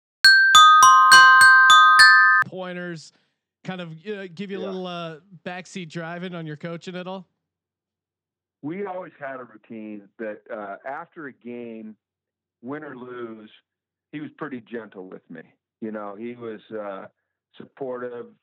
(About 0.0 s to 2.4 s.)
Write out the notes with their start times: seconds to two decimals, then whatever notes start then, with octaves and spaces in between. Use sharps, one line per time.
0.24 G6
0.55 D#6
0.83 C6
1.12 C6 G6
1.41 G6
1.70 D#6
1.99 G6 A6